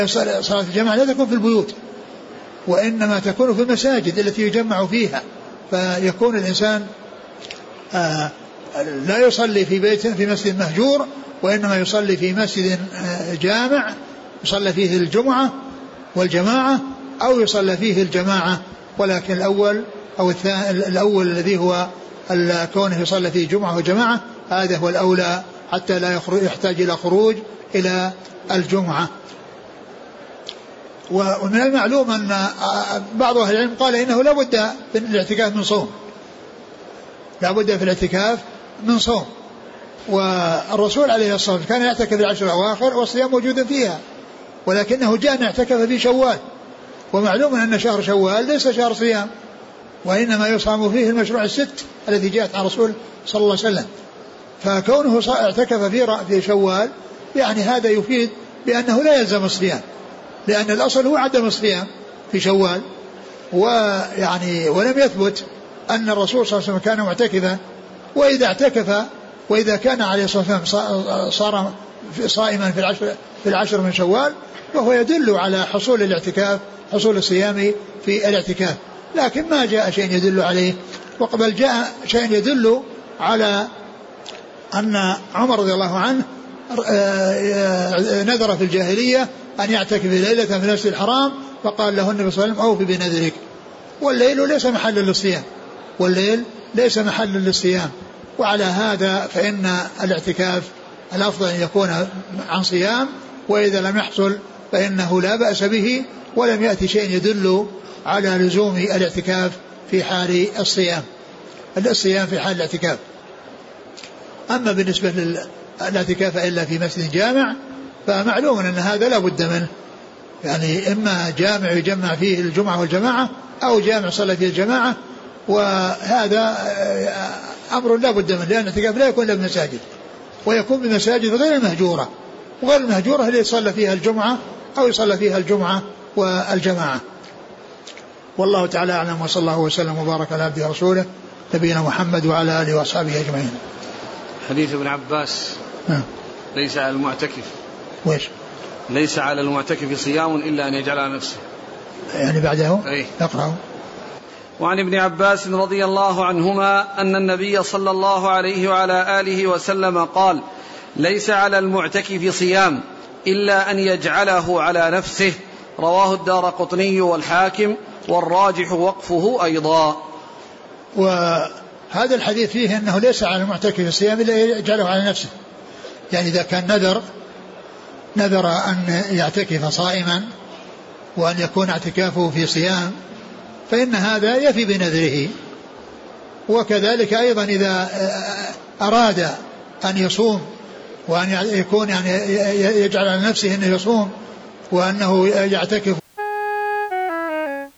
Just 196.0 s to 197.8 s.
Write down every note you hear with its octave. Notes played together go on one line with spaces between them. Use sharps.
G#4
F#4
E4
D#4
C#4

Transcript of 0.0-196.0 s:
يصلى صلاة الجماعة لا تكون في البيوت وإنما تكون في المساجد التي يجمع فيها فيكون الإنسان آه لا يصلي في بيت في مسجد مهجور وإنما يصلي في مسجد آه جامع يصلى فيه الجمعة والجماعة أو يصلى فيه الجماعة ولكن الأول أو الأول الذي هو كونه يصلى فيه جمعة وجماعة هذا هو الأولى حتى لا يحتاج إلى خروج إلى الجمعة. ومن المعلوم أن بعض أهل العلم قال إنه لا بد في الاعتكاف من صوم. لا بد في الاعتكاف من صوم. والرسول عليه الصلاة والسلام كان يعتكف العشر الأواخر والصيام موجود فيها ولكنه جاء اعتكف في شوال. ومعلوم أن شهر شوال ليس شهر صيام وإنما يصام فيه المشروع الست الذي جاءت عن رسول صلى الله عليه وسلم. فكونه اعتكف في في شوال يعني هذا يفيد بأنه لا يلزم الصيام. لأن الأصل هو عدم الصيام في شوال ويعني ولم يثبت أن الرسول صلى الله عليه وسلم كان معتكفا وإذا اعتكف وإذا كان عليه الصلاة والسلام صار صائما في العشر في العشر من شوال فهو يدل على حصول الاعتكاف حصول الصيام في الاعتكاف. لكن ما جاء شيء يدل عليه وقبل جاء شيء يدل على أن عمر رضي الله عنه نذر في الجاهلية أن يعتكف ليلة في نفس الحرام فقال له النبي صلى الله عليه وسلم أوفي بنذرك. والليل ليس محلا للصيام. والليل ليس محلا للصيام. وعلى هذا فإن الاعتكاف الأفضل أن يكون عن صيام وإذا لم يحصل فإنه لا بأس به ولم يأتي شيء يدل على لزوم الاعتكاف في حال الصيام. الصيام في حال الاعتكاف. أما بالنسبة للاعتكاف إلا في مسجد جامع فمعلوم أن هذا لا بد منه. يعني إما جامع يجمع فيه الجمعة والجماعة أو جامع صلى فيه الجماعة وهذا أمر لا بد منه لأن الاعتكاف لا يكون إلا بمساجد ويكون بمساجد غير المهجورة وغير المهجورة اللي يصلى فيها الجمعة أو يصلى فيها الجمعة والجماعة. والله تعالى أعلم وصلى الله وسلم وبارك على عبده ورسوله نبينا محمد وعلى آله وأصحابه أجمعين. حديث ابن عباس نعم. ليس على المعتكف. ويش؟ ليس على المعتكف صيام إلا أن يجعل على نفسه. يعني بعده؟ أي. اقرأه. وعن ابن عباس رضي الله عنهما أن النبي صلى الله عليه وعلى آله وسلم قال ليس على المعتكف صيام إلا أن يجعله على نفسه. رواه الدار قطني والحاكم والراجح وقفه أيضا. وهذا الحديث فيه أنه ليس على المعتكف الصيام إلا يجعله على نفسه. يعني إذا كان نذر نذر أن يعتكف صائما وأن يكون اعتكافه في صيام فإن هذا يفي بنذره. وكذلك أيضا إذا أراد أن يصوم وأن يكون يعني يجعل على نفسه أنه يصوم وأنه يعتكف